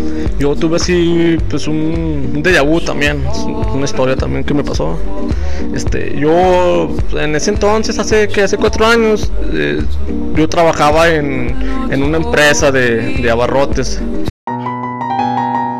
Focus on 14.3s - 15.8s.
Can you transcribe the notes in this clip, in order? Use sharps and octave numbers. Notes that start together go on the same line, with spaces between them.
B2 A#5
B5
B5
A#5
G5
B2 G#5
A#5
A#5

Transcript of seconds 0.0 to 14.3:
yo tuve así pues un, un déjà vu también, una historia también que me pasó. Este, yo en ese entonces, hace que hace 4 años, eh, yo trabajaba en, en una empresa de, de abarrotes,